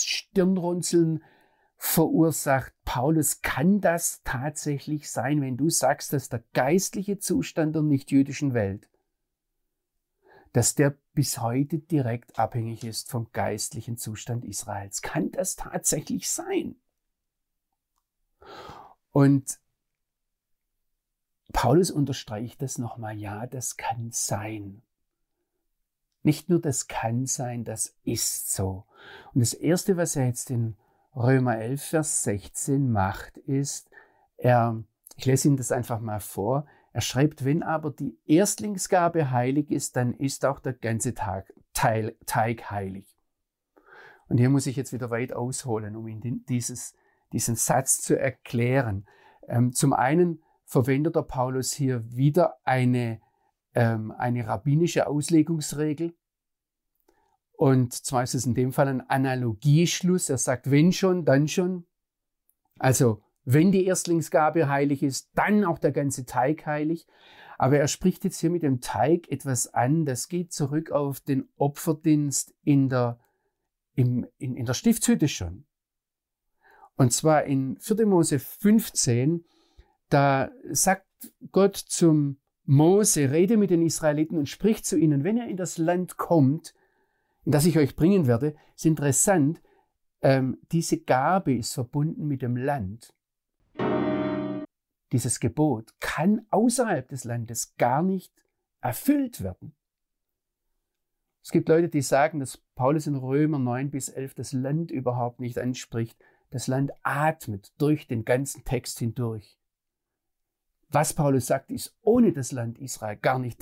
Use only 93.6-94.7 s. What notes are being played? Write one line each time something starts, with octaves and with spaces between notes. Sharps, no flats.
F#1 C#2 C3 G3 D4 D#4 F#4